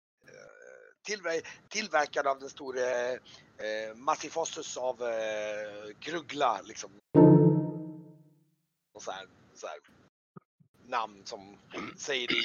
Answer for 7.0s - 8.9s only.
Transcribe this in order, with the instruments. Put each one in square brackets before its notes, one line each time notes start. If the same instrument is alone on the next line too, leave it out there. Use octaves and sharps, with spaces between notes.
[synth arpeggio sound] D3 E3 F3 D#4 A4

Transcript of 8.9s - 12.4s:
Och så här, så här, namn som säger